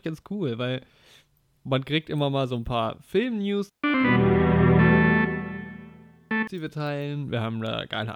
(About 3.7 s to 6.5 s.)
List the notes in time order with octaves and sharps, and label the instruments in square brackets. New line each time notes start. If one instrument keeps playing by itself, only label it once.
[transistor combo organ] D4
C4
[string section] E2 B2 G3 [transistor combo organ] B3
[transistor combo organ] A3
A3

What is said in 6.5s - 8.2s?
die wir teilen. Wir haben da geile